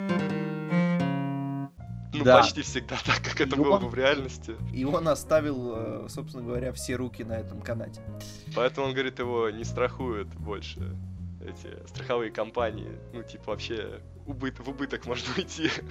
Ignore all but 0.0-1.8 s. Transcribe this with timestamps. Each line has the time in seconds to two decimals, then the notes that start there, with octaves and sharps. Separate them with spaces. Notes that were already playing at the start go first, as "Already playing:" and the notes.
Already playing: G3
0.09 F3
0.19 D#3
0.29 D#3
0.69 F3
1.00 C#3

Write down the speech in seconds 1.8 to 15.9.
ну, Да. почти всегда так, как это И было он- бы в реальности. И он оставил, э, собственно говоря, все руки на этом канате. Поэтому он говорит, его не страхуют больше эти страховые компании. Ну, типа, вообще убыт, в убыток можно уйти.